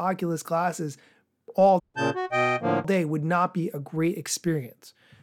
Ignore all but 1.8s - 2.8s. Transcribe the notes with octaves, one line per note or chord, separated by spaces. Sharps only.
A#2 C#3 A5 G6
F#4
B2 D#5 G5
A2 D3 F3 A#3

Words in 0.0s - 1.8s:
Oculus glasses all